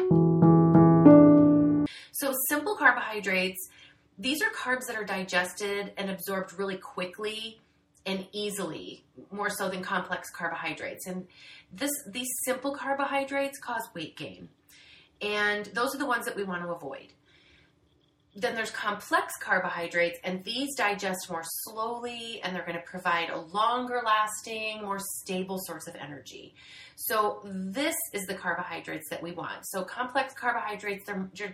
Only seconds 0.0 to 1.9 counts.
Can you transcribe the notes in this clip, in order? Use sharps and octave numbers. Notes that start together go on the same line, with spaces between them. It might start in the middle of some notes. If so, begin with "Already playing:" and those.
Already playing: F#4
E3
E3
E3
D4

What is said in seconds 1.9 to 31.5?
So simple carbohydrates, these are carbs that are digested and absorbed really quickly and easily, more so than complex carbohydrates. And this these simple carbohydrates cause weight gain. And those are the ones that we want to avoid. then there's complex carbohydrates, and these digest more slowly and they're going to provide a longer lasting, more stable source of energy. So, this is the carbohydrates that we want. So, complex carbohydrates, they're